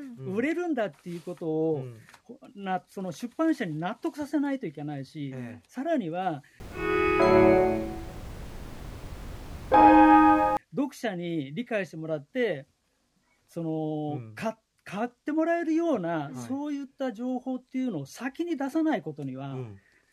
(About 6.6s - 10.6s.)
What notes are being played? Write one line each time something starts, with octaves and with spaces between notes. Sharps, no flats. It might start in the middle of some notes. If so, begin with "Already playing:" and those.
E3 F#4 G#4
A2 D3 F#3 A3 E4 C7
D#4 C5 G#5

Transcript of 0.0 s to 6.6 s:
うん売れるんだっていうことを、うん。なその出版社に納得させないといけないし、ええ。さらには